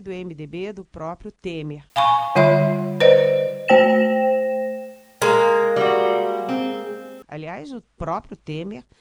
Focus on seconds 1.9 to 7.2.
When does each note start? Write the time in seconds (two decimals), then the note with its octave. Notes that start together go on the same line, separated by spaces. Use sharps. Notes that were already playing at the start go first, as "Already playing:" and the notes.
1.96 F5 G#5 B5 C#6
2.35 D3 G3 F4 C#5 E5 B5
3.00 B4 C5 D5 D#5
3.68 A3 C5 G5 A#6 E7
5.22 G#3 A#3
5.76 G3 F#4
6.49 C4